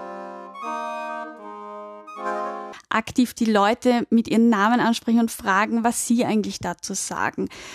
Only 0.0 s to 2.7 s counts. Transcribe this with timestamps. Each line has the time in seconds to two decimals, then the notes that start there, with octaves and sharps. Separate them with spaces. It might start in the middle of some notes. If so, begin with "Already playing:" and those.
Already playing: G3 C4 F4
0.54 C#6
0.62 A#3 D#4 D#6
1.38 G#3
1.43 D#4
2.07 D#6
2.16 G#3 C4 F4 C#6
2.25 G5
2.35 D#5
2.45 C#5